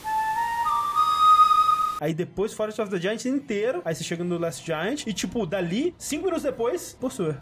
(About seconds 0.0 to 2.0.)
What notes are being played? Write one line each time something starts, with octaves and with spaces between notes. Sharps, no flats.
A5
A#5
D#6
D6
D#6